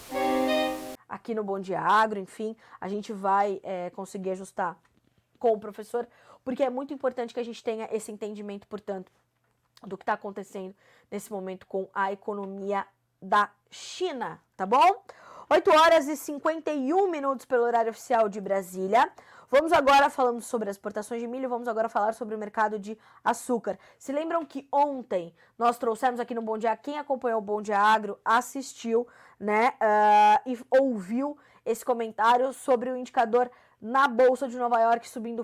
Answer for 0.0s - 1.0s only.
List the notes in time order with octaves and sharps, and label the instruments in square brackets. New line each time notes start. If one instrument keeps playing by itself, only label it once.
[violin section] C4 D#4 G4 C#5
D#5